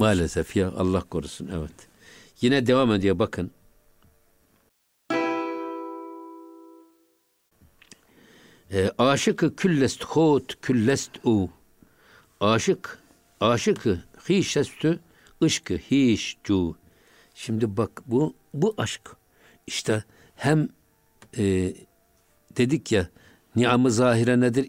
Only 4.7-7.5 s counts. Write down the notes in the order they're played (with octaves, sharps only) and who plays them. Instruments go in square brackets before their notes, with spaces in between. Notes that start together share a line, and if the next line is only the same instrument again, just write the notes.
[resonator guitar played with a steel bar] E4 G4 B4